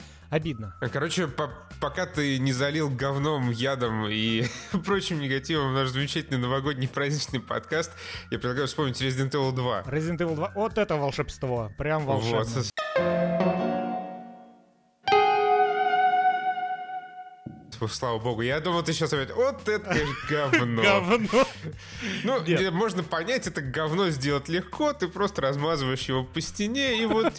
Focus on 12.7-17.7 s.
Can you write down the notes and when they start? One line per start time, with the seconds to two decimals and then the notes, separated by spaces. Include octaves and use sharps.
12.77 D#5 A6
12.96 D2 F3 C5 D5 E5
13.40 F3 F#3 F4 A5
13.57 D3 A#3 C#5 F#5
15.08 G#4 F#5 G5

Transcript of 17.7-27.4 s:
Вот, слава богу. Я думал, ты сейчас опять, вот это, говно. Говно. Ну, можно понять, это говно сделать легко, ты просто размазываешь его по стене, и вот,